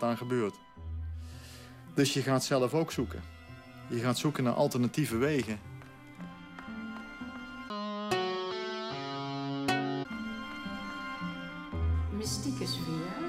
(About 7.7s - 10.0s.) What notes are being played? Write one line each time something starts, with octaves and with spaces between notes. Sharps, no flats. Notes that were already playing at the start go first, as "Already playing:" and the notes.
Already playing: G#3
F#3 F#4
A3
C#3
F#4